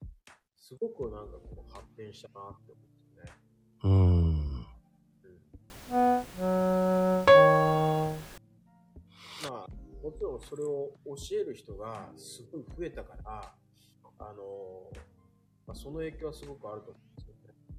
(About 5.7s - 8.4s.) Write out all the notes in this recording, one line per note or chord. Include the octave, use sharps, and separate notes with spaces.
B3
F#3
D#3 C#5